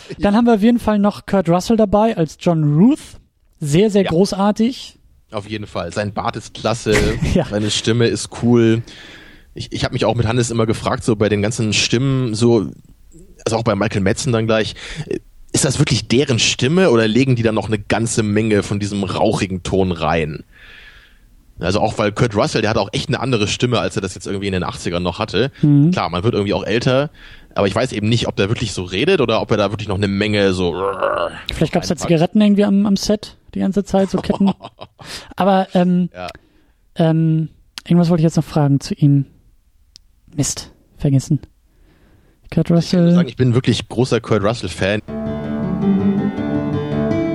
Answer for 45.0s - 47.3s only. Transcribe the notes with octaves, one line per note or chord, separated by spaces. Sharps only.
D2
D3
D2
D2 F#3
D3 G3
D3 G#3
D3 C4
D2 D4
D3
D3
D2
E4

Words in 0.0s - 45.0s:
Dann haben wir auf jeden Fall noch Kurt Russell dabei als John Ruth. Sehr, sehr Ja. großartig. Auf jeden Fall. Sein Bart ist klasse, Ja. seine Stimme ist cool. Ich, ich habe mich auch mit Hannes immer gefragt, so bei den ganzen Stimmen, so, also auch bei Michael Metzen dann gleich, äh, ist das wirklich deren Stimme oder legen die da noch eine ganze Menge von diesem rauchigen Ton rein? Also auch weil Kurt Russell, der hat auch echt eine andere Stimme, als er das jetzt irgendwie in den 80ern noch hatte. Mhm. Klar, man wird irgendwie auch älter, aber ich weiß eben nicht, ob der wirklich so redet oder ob er da wirklich noch eine Menge so Vielleicht gab es ja reinpackt. Zigaretten irgendwie am, am Set die ganze Zeit, so Ketten. Aber ähm, Ja. ähm, irgendwas wollte ich jetzt noch fragen zu ihm. Mist, vergessen. Kurt Ich Russell. sagen, ich bin wirklich großer Kurt Russell-Fan.